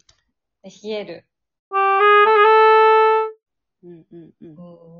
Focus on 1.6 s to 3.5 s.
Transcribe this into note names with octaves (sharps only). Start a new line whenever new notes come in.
G4
G#4
A4
G#4
A4